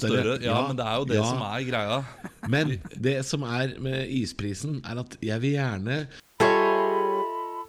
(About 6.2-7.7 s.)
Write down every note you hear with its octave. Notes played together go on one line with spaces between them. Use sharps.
G3 F4 G#4 A4 C#5 D#5 E5 B5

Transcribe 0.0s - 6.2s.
og større. Ja, Ja, men det er jo det ja. som er greia. Men det som er med isprisen, er at jeg vil gjerne